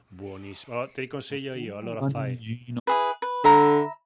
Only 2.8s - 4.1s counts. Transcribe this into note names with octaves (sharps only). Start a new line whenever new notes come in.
E4 G#4 B4
B4
D3 E5 A#5 B5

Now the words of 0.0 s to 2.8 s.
Buonissimo. Allora, te li consiglio io. Allora fai.